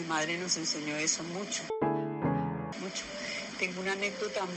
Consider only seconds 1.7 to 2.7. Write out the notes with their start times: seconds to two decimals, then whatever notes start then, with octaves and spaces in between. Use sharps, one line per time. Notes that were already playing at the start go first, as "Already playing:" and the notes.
Already playing: A4
1.81 D3 A3 E4 G#4
2.22 E2 C#3 G#3 C#4 G#4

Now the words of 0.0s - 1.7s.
madre nos enseñó eso mucho,